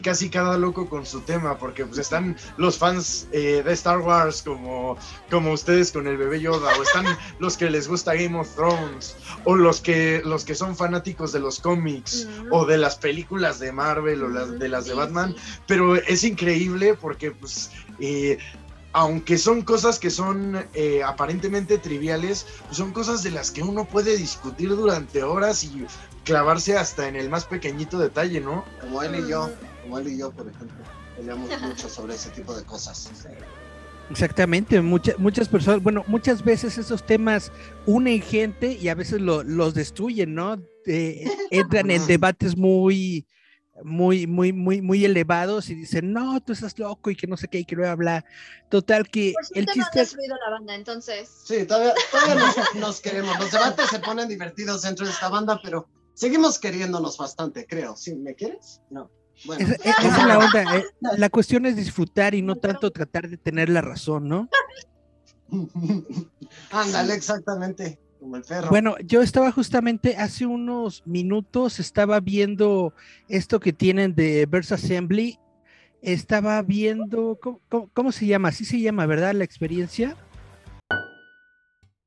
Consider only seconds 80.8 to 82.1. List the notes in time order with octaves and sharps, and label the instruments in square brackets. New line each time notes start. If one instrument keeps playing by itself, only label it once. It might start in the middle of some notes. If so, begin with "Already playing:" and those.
[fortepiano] F#6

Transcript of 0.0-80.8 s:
casi cada loco con su tema, porque pues están los fans eh, de Star Wars como, como ustedes con el bebé Yoda, o están los que les gusta Game of Thrones, o los que, los que son fanáticos de los cómics, o de las películas de Marvel, o las, de las de Batman, pero es increíble porque pues eh, aunque son cosas que son eh, aparentemente triviales, pues son cosas de las que uno puede discutir durante horas y clavarse hasta en el más pequeñito detalle, ¿no? Como él y yo, como él y yo, por ejemplo, peleamos mucho sobre ese tipo de cosas. Exactamente, muchas muchas personas, bueno, muchas veces esos temas unen gente y a veces lo, los destruyen, ¿no? Eh, entran en debates muy, muy, muy, muy, muy elevados y dicen, no, tú estás loco y que no sé qué, y que no hablar. Total que Por el suerte no chiste es, destruido la banda, entonces. Sí, todavía, todavía nos, nos queremos. Los debates se ponen divertidos dentro de esta banda, pero seguimos queriéndonos bastante, creo. ¿Sí? ¿Me quieres? No. Bueno, esa, esa es la onda, eh, la cuestión es disfrutar y no tanto tratar de tener la razón, ¿no? ándale, exactamente. Como el perro. Bueno, yo estaba justamente hace unos minutos, estaba viendo esto que tienen de Verse Assembly. Estaba viendo, ¿cómo, cómo- cómo se llama? Así se llama, ¿verdad? La experiencia.